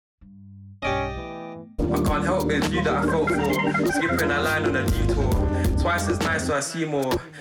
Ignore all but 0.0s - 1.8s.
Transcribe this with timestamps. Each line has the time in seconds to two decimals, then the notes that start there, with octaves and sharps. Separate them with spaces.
0.21 G2
0.82 B1 G2 C#4 G4 D5 D#5
1.16 E3 A3 B3